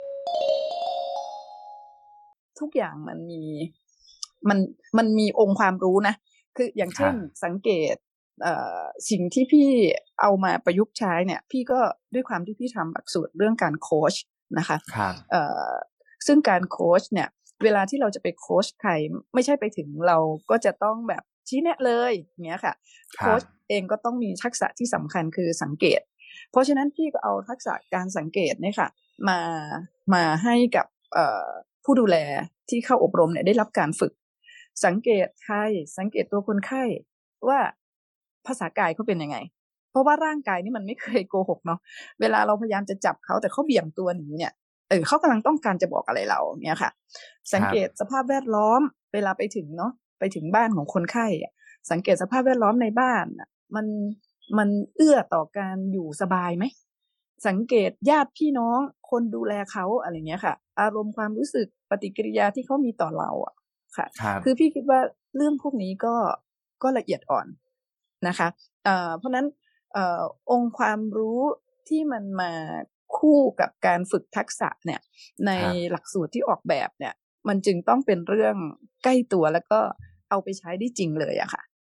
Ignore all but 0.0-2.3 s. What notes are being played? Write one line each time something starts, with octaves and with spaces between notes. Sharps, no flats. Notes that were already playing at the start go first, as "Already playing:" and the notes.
Already playing: C#5
F5
D#5
C#5
D#5
F5
F5
F#5
G#5